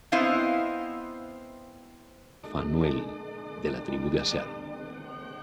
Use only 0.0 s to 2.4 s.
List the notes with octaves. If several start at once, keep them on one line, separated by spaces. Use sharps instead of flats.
B3 C4 E4 C5 D#5 F5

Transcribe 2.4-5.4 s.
Fanuel, de la tribu de Aser.